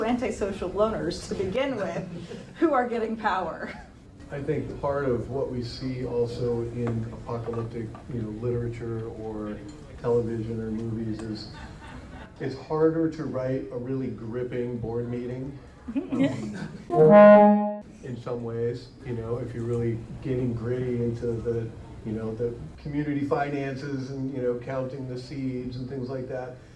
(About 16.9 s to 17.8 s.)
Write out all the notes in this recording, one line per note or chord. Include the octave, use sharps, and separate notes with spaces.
F4
D#3
E3
G#3